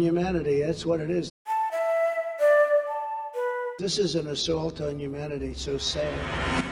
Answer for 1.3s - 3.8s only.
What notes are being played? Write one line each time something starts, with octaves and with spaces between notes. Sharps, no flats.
A5
E5
D5
A5
B4